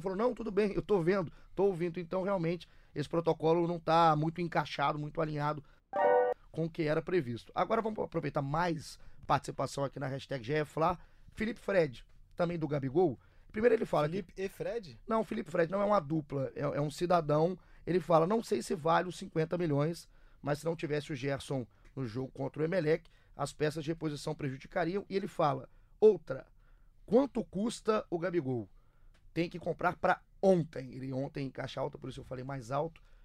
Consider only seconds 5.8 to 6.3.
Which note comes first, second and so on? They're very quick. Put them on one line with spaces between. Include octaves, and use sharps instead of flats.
G5 D5 A#5 F#5 B4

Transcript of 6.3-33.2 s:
com o que era previsto. Agora vamos aproveitar mais participação aqui na hashtag GFLA. Felipe Fred, também do Gabigol. Primeiro ele fala que Felipe e Fred? não, Felipe Fred não é uma dupla, é, é um cidadão. Ele fala: não sei se vale os 50 milhões, mas se não tivesse o Gerson no jogo contra o Emelec, as peças de reposição prejudicariam. E ele fala: outra, quanto custa o Gabigol? Tem que comprar para ontem. Ele ontem em caixa alta, por isso eu falei mais alto.